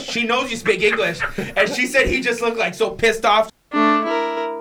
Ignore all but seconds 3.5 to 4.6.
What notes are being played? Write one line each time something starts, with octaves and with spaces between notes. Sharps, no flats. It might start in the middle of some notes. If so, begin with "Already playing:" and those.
A3 D4
E4 A#4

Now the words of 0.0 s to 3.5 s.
She knows you speak English, and she said he just looked like so pissed off,